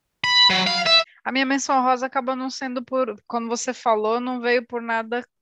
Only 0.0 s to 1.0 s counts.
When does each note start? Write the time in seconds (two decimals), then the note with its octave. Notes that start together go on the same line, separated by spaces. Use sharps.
0.24 B5
0.50 F#3
0.67 F5
0.86 E5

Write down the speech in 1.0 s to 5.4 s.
A minha menção rosa acabou não sendo por. Quando você falou, não veio por nada